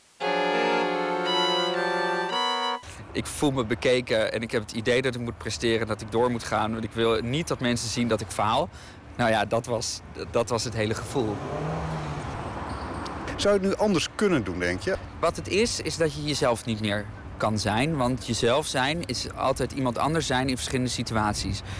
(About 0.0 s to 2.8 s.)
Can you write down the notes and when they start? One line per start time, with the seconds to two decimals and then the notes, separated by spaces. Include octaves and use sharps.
0.21 F3 F#3 D4 G#4
0.53 A#3 A#4 A5
0.94 A4
1.25 B5
1.76 G4 D5 A5
2.31 B3 A#4 C#5 B5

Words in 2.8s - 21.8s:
Ik voel me bekeken en ik heb het idee dat ik moet presteren, dat ik door moet gaan. Want ik wil niet dat mensen zien dat ik faal. Nou ja, dat was, dat was het hele gevoel. Zou je het nu anders kunnen doen, denk je? Wat het is, is dat je jezelf niet meer kan zijn. Want jezelf zijn is altijd iemand anders zijn in verschillende situaties.